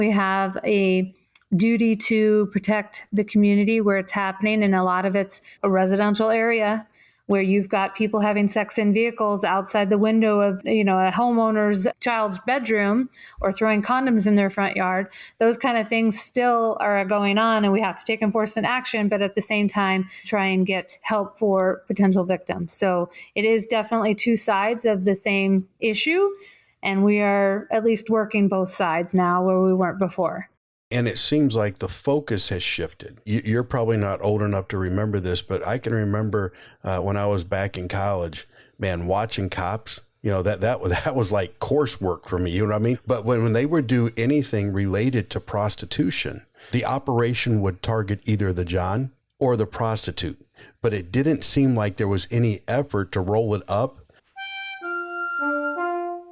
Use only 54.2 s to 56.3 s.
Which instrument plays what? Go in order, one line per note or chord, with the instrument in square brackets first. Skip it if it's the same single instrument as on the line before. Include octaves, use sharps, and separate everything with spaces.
[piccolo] G5
[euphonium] F4 [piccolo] F6
[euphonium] D4
F4